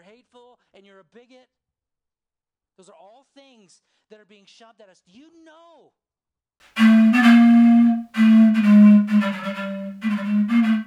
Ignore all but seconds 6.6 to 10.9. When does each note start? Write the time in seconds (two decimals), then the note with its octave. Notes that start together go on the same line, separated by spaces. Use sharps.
6.78 A3
7.13 B3
7.23 A#3
8.16 A3
8.54 A3
8.62 G#3
9.08 G#3
9.21 G3
9.32 F#3
9.43 G3
9.55 G3
10.02 A3
10.10 G#3
10.16 G3
10.24 G#3
10.48 A#3
10.63 A3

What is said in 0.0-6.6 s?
hateful and you're a bigot. Those are all things that are being shoved at us. Do you know